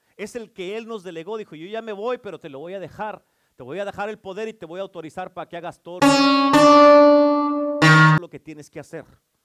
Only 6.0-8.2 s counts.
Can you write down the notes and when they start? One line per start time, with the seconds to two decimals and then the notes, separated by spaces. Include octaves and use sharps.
6.02 C#4
6.53 D4
7.82 D#3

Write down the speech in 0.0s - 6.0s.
Es el que Él nos delegó. Dijo, yo ya me voy, pero te lo voy a dejar. Te voy a dejar el poder y te voy a autorizar para que hagas todo